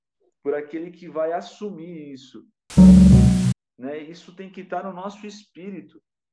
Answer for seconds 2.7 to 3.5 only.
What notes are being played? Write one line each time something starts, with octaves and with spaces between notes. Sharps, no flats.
C#2 F#3
C#2
B2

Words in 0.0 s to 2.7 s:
por aquele que vai assumir isso.